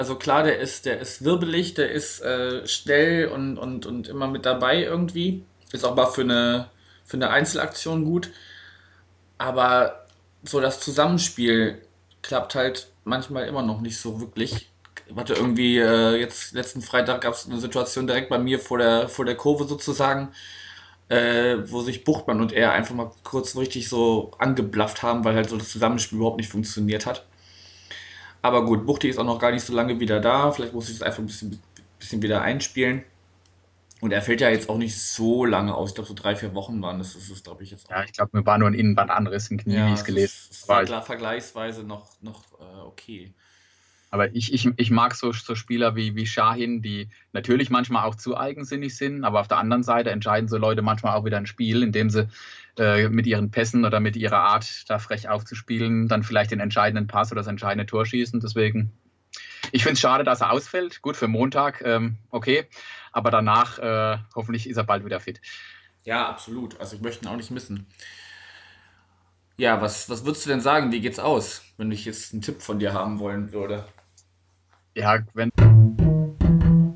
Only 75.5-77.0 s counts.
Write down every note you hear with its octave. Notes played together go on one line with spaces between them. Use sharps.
A2
D#3
E3
E3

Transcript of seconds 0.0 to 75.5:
Also klar, der ist, der ist wirbelig, der ist äh, schnell und, und, und immer mit dabei irgendwie. Ist auch mal für eine, für eine Einzelaktion gut. Aber so das Zusammenspiel klappt halt manchmal immer noch nicht so wirklich. hatte irgendwie äh, jetzt letzten Freitag gab es eine Situation direkt bei mir vor der vor der Kurve sozusagen, äh, wo sich Buchtmann und er einfach mal kurz richtig so angeblafft haben, weil halt so das Zusammenspiel überhaupt nicht funktioniert hat. Aber gut, Buchti ist auch noch gar nicht so lange wieder da. Vielleicht muss ich das einfach ein bisschen, bisschen wieder einspielen. Und er fällt ja jetzt auch nicht so lange aus. Ich glaube, so drei, vier Wochen waren das. Das ist, glaube ich, jetzt auch. Ja, ich glaube, mir war nur ein Innenbandanriss im Knie, ja, wie ich es gelesen habe. war vergleichsweise noch, noch äh, okay. Aber ich, ich, ich mag so, so Spieler wie, wie Shahin, die natürlich manchmal auch zu eigensinnig sind, aber auf der anderen Seite entscheiden so Leute manchmal auch wieder ein Spiel, indem sie äh, mit ihren Pässen oder mit ihrer Art, da frech aufzuspielen, dann vielleicht den entscheidenden Pass oder das entscheidende Tor schießen. Deswegen, ich finde es schade, dass er ausfällt. Gut, für Montag, ähm, okay aber danach äh, hoffentlich ist er bald wieder fit. Ja, absolut. Also ich möchte ihn auch nicht missen. Ja, was, was würdest du denn sagen? Wie geht's aus, wenn ich jetzt einen Tipp von dir haben wollen würde? Ja, wenn